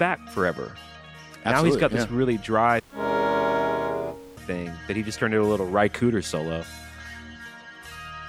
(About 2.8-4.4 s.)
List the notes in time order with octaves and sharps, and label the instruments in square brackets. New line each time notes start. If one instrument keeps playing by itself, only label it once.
[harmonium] E2 C3 G#3 [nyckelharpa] C#4 A#4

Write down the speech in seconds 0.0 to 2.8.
back forever. Now he's Absolutely, got this yeah. really dry